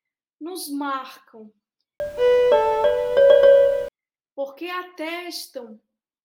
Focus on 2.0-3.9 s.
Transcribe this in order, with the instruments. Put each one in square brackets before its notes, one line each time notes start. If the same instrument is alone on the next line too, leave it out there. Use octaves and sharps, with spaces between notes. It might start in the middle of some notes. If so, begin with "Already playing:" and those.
Already playing: [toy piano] D5
[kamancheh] B4
[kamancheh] A4 [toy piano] D5
[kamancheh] B4 [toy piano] D5
[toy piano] C#5
D5
C#5